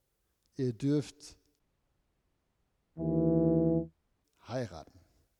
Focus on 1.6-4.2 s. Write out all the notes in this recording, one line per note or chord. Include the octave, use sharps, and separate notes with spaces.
D#2 E3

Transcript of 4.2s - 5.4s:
heiraten.